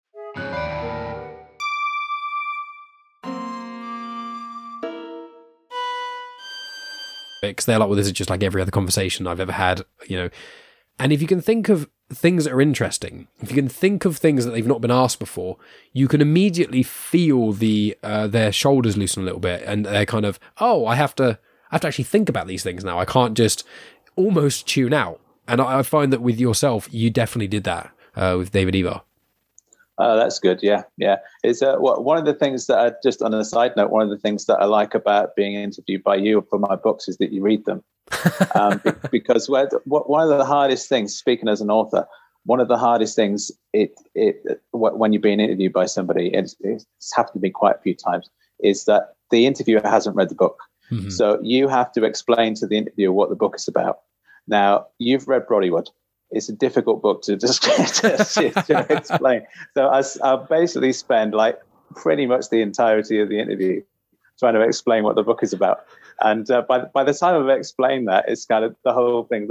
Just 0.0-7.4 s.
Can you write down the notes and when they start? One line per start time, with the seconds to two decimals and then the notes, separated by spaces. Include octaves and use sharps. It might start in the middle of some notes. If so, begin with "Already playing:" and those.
0.14 G#4 E5
0.36 F2 G#2 C#3 C#5 F#6 G6
0.53 D#2 D5 F5 G5 B5 F#6
0.66 D2 A2 F5
0.81 A#3 A#4 G5 G#5
1.14 G4 B4 F#5
1.60 D6
3.24 F#3 A#3 C4 C6
3.81 D6
4.83 E4 A#4
5.72 B4
6.41 G6